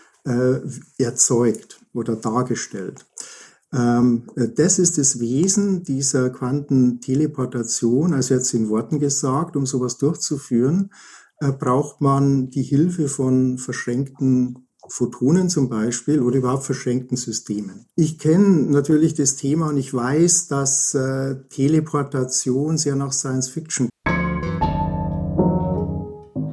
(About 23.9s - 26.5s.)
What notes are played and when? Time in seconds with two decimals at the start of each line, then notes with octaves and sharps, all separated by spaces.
24.06 D2 F3 C6 G#6 C#7
24.43 F#2 E3
24.61 F#1 D#2 A5
25.37 D#3 F3 F#3
25.76 G#4
26.35 G#1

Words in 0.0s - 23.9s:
äh, erzeugt oder dargestellt. Ähm, das ist das Wesen dieser Quantenteleportation, also jetzt in Worten gesagt, um sowas durchzuführen, braucht man die Hilfe von verschränkten Photonen zum Beispiel oder überhaupt verschränkten Systemen. Ich kenne natürlich das Thema und ich weiß, dass äh, Teleportation sehr nach Science Fiction